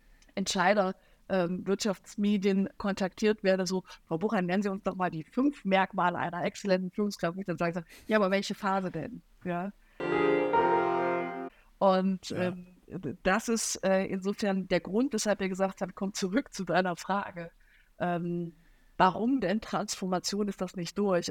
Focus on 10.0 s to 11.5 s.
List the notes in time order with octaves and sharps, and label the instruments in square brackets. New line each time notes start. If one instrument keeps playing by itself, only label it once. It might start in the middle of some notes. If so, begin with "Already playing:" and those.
Already playing: [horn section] D3 F3 C4 G4 A#4
[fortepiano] G#4
[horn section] C3 F3 C4 [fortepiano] A#4